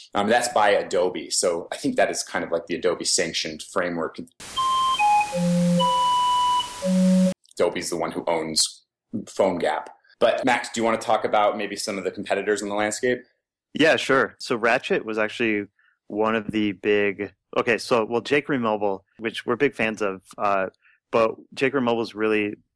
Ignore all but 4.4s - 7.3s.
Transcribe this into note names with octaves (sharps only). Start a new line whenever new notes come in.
C6
G#5
F3
B5
F#3